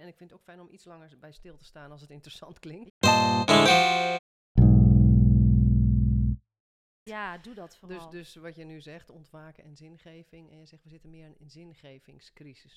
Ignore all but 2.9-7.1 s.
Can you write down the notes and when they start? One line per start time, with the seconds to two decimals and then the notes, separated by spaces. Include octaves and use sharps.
3.03 G2 A#2 C5 D#5 A5
3.48 A2 D3 G#3 A3
3.66 F3 F#4 G4 C5
4.58 B1 G#2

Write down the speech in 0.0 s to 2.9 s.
En ik vind het ook fijn om iets langer bij stil te staan als het interessant klinkt.